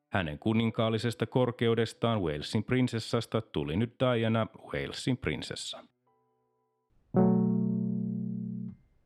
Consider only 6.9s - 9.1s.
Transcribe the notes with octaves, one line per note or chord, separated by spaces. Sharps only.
B2 F#3 A3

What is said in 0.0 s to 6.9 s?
Hänen kuninkaallisesta korkeudestaan Walesin prinsessasta tuli nyt Diana Walesin prinsessa.